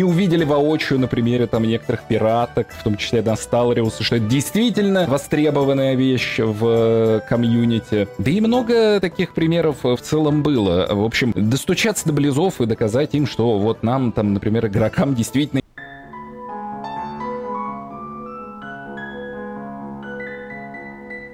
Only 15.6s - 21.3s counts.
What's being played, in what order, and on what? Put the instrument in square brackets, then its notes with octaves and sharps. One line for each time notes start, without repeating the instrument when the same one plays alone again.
[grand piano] C#3 A6
D2
B5
B3
G#3 G#5
C#3
A5
D2
B3 B5
G#3
C#6
C#3
D2 D6
B3
E6
G#3
C#3 F#6
C#2
G#6
B3
G#3
C#3
C#2
B3 F#6
B6
G#3 A6
C#3 B6
C#2 B6
B3
B6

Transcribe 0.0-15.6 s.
увидели воочию на примере там некоторых пираток, в том числе Насталриуса, что это действительно востребованная вещь в э, комьюнити. Да и много таких примеров в целом было. В общем, достучаться до близов и доказать им, что вот нам там, например, игрокам действительно